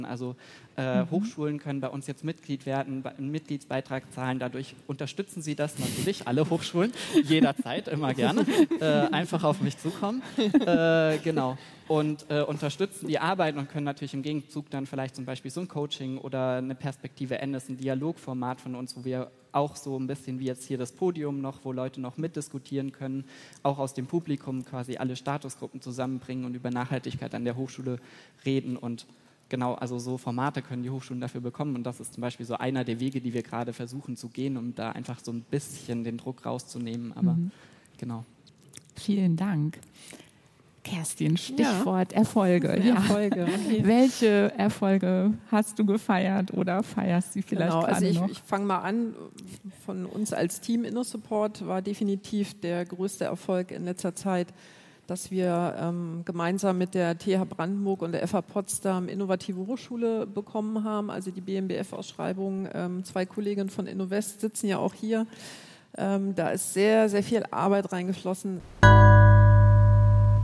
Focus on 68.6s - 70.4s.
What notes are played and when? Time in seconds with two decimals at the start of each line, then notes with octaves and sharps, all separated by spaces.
68.83 G#1 G#2 D5 B5 F#6 G#6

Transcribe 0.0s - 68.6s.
Also äh, mhm. Hochschulen können bei uns jetzt Mitglied werden, einen Mitgliedsbeitrag zahlen. Dadurch unterstützen sie das natürlich, alle Hochschulen, jederzeit, immer gerne. Äh, einfach auf mich zukommen. Äh, genau und äh, unterstützen die Arbeit und können natürlich im Gegenzug dann vielleicht zum Beispiel so ein Coaching oder eine Perspektive N, ist ein Dialogformat von uns, wo wir auch so ein bisschen wie jetzt hier das Podium noch, wo Leute noch mitdiskutieren können, auch aus dem Publikum quasi alle Statusgruppen zusammenbringen und über Nachhaltigkeit an der Hochschule reden und genau, also so Formate können die Hochschulen dafür bekommen und das ist zum Beispiel so einer der Wege, die wir gerade versuchen zu gehen, um da einfach so ein bisschen den Druck rauszunehmen, aber mhm. genau. Vielen Dank. Kerstin, Stichwort ja. Erfolge. Ja. Erfolge. Okay. Welche Erfolge hast du gefeiert oder feierst du vielleicht genau, also ich, noch? Ich fange mal an. Von uns als Team InnoSupport war definitiv der größte Erfolg in letzter Zeit, dass wir ähm, gemeinsam mit der TH Brandenburg und der FH Potsdam Innovative Hochschule bekommen haben, also die BMBF-Ausschreibung. Ähm, zwei Kolleginnen von InnoVest sitzen ja auch hier. Ähm, da ist sehr, sehr viel Arbeit reingeflossen.